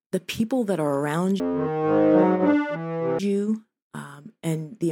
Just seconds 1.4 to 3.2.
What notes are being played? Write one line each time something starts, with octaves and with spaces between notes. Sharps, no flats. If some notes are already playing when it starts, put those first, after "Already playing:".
Already playing: F2
D#3
G#2
F#3
D4
E3
C3